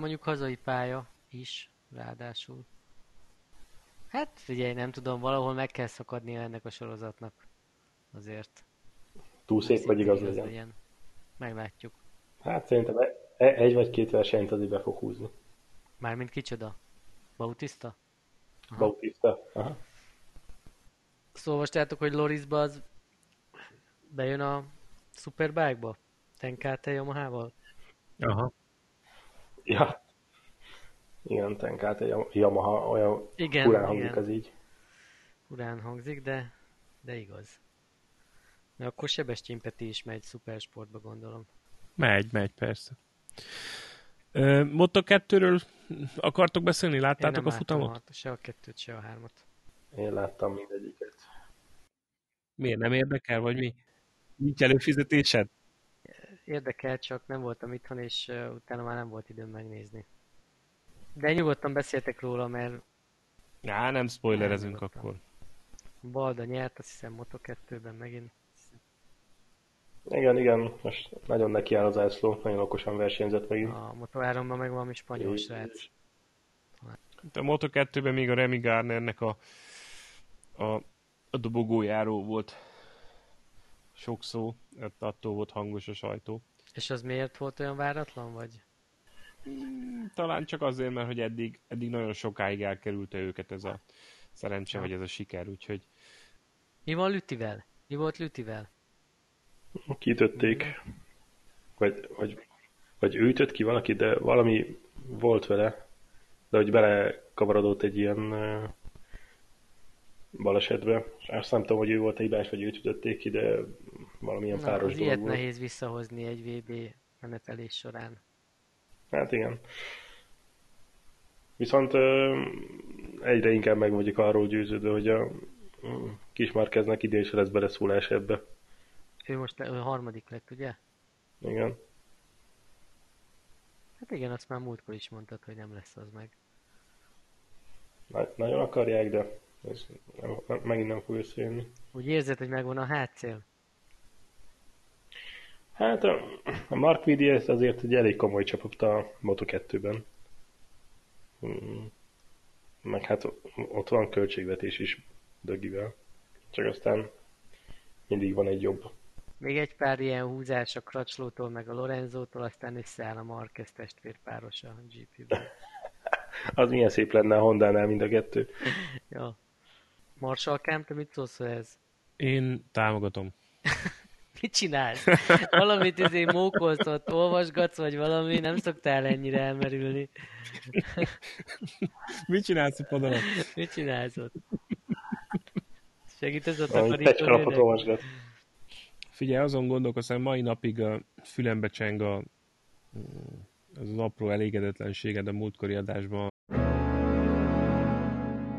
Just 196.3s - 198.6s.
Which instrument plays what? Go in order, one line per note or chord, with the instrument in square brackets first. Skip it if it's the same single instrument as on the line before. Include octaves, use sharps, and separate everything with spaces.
[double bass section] D2 B2 E3 G#3 A3 C#4